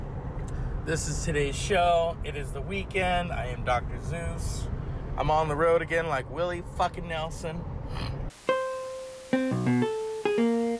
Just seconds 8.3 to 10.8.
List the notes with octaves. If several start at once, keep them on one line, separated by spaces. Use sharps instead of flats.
C5
C4
B1
B2
A4
G#4
A#3